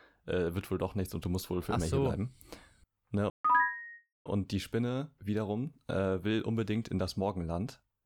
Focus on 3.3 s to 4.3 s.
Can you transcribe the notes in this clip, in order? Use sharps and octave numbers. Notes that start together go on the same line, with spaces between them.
D#6
B5
G#6
A#6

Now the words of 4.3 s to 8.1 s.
Und die Spinne wiederum äh, will unbedingt in das Morgenland.